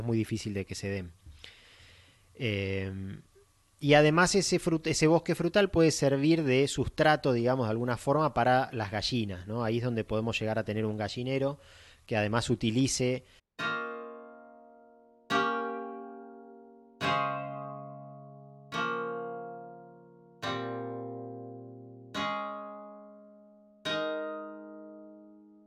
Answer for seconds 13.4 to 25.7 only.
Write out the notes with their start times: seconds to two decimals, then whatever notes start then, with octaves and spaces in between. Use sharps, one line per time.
13.59 A#3 C#4 F4 C5 D#5
15.30 A#3 C#4 G4
17.01 C#3 G#3 C#4 G#4 C5
18.72 F3 A#3 C#4
20.42 A#2 G3 C4
22.14 G#3 C#4 G#4
23.85 G#3 D#4 A#4 D#5